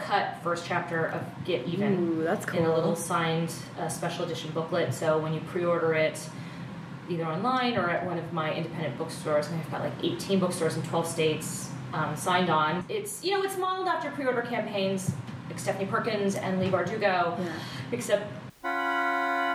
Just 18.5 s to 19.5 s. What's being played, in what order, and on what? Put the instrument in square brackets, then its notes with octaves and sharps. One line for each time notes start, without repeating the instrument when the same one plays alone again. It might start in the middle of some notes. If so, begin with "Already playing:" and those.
[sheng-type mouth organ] C#4 F4 F#5 B5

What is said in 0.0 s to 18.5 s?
cut first chapter of Get Even Ooh, that's cool. in a little signed uh, special edition booklet. So when you pre-order it, either online or at one of my independent bookstores, and I've got like 18 bookstores in 12 states um, signed on. It's you know it's modeled after pre-order campaigns like Stephanie Perkins and Leigh Bardugo, Yeah. except